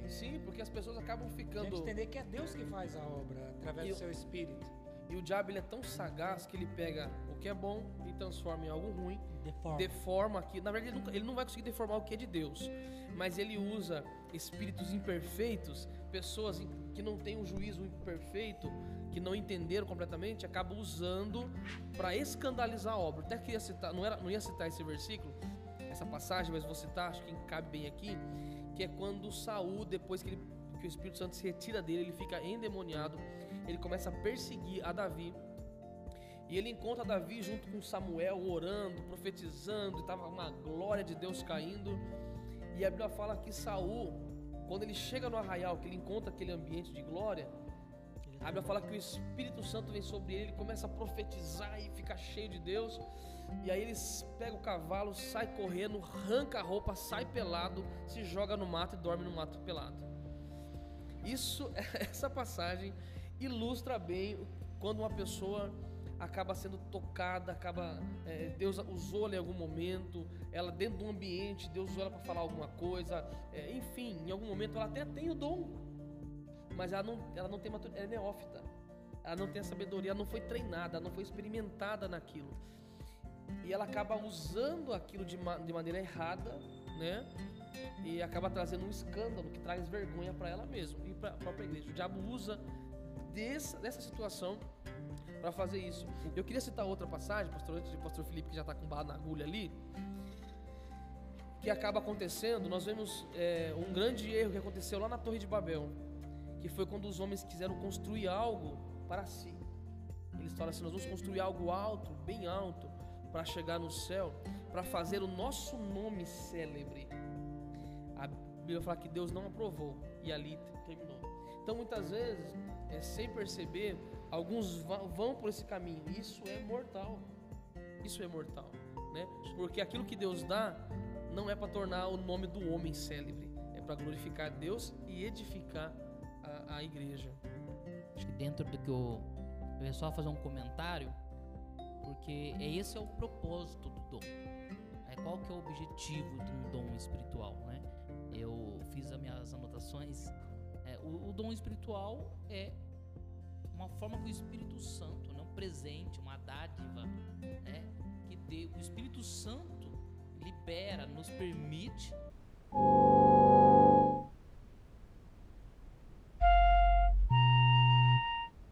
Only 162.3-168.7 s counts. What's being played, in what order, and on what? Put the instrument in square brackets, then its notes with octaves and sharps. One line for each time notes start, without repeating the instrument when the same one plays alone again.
[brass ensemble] D2 G2 B3 C5 G#5
[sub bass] F#1 [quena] F5
[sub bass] B2 [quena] A#5